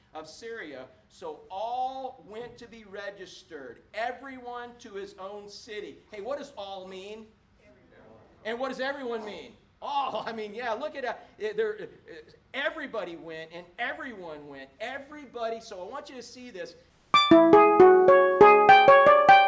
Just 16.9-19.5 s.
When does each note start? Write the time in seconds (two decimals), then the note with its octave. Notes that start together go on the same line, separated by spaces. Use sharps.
17.14 D6
17.31 E4
17.53 G#4
17.80 F#4
18.08 C#5
18.41 G#4
18.69 G5
18.88 C#5
19.07 D5
19.29 G5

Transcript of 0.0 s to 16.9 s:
of Syria. So all went to be registered, everyone to his own city. Hey, what does all mean? Everyone. And what does everyone mean? All. I mean, yeah, look at that. There, everybody went and everyone went. Everybody. So I want you to see this.